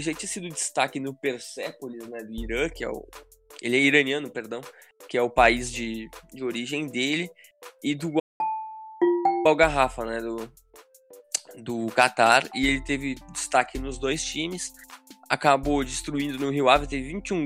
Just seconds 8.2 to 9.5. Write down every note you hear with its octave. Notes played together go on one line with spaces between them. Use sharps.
A5
F4
G5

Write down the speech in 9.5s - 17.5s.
Algarrafa, né, do, do Qatar, e ele teve destaque nos dois times acabou destruindo no Rio Ave, teve 21